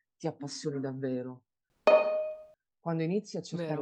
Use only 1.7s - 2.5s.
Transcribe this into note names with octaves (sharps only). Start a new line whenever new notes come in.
D#5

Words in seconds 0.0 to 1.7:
ti appassioni davvero,